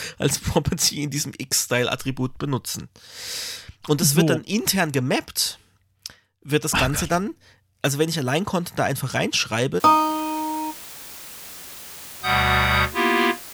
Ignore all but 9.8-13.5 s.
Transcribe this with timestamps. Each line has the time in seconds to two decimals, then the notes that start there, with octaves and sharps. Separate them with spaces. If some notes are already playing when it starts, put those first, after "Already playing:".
9.84 D#4 A#5 D#6
12.23 D2 B2 G3 F#5 D#6 G6
12.94 A#3 B3 E4 F4 G4